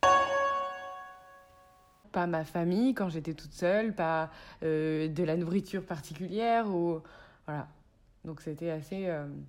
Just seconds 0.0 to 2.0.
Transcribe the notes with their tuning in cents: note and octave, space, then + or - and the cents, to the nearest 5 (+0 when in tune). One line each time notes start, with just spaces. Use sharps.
C#5 +0 F#5 +5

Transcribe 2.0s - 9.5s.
Pas ma famille quand j'étais toute seule, pas de la nourriture particulière. Ou... Voilà. Donc c'était assez